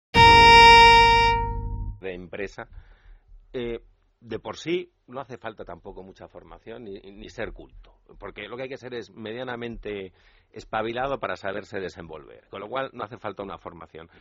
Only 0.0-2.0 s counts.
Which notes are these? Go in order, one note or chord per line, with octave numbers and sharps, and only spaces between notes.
D#1 G#1 A#4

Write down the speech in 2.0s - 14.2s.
de empresa, eh, de por sí no hace falta tampoco mucha formación ni, ser culto, porque lo que hay que ser es medianamente espabilado para saberse desenvolver, con lo cual no hace falta una formación.